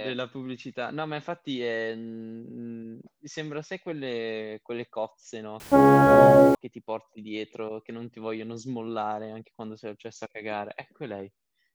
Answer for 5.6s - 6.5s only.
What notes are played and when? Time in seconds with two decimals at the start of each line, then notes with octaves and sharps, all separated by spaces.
5.72 C#2 C#3 C#4
6.05 C#2 B2